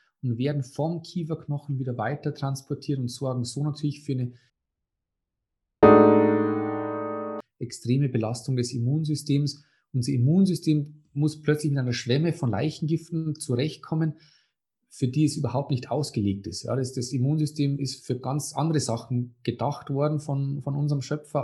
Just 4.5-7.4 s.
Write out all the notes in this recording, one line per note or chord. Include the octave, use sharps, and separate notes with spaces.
A2 G#3 A3 D4 D#4 F#4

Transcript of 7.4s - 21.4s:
extreme Belastung des Immunsystems unser Immunsystem muss plötzlich mit einer Schwemme von Leichengiften zurechtkommen, für die es überhaupt nicht ausgelegt ist. Ja, das, das Immunsystem ist für ganz andere Sachen gedacht worden von, von unserem Schöpfer,